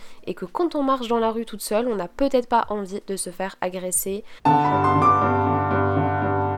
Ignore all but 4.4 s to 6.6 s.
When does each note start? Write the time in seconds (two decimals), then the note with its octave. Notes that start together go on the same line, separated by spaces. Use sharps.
4.45 D3 A5
4.65 B5
4.72 G2
4.84 C6
4.96 D3
5.02 D6
5.22 G2
5.46 D3
5.71 G2
5.97 D3
6.22 G2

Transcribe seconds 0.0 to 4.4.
et que quand on marche dans la rue toute seule, on n'a peut-être pas envie de se faire agresser,